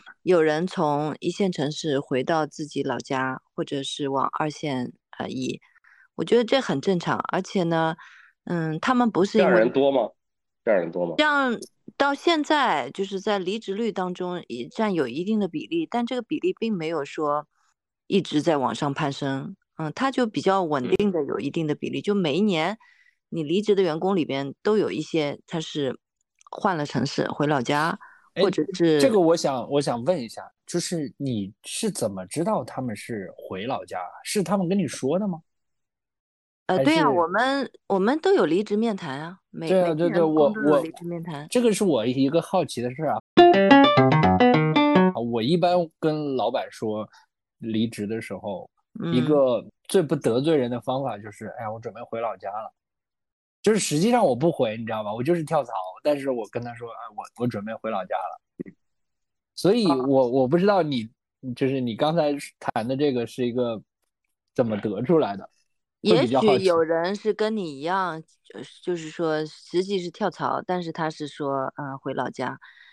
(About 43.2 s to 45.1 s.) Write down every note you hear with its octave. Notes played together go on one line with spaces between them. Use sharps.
F4
G3
C#4
D5
C3
D#3
F#2
B3
D#3
D4
F#3